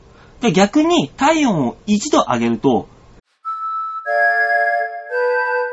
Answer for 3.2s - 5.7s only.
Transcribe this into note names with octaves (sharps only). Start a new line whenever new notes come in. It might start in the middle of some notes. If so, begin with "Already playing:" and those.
E6
A4 D5 F5 G#6
B4 A5 G6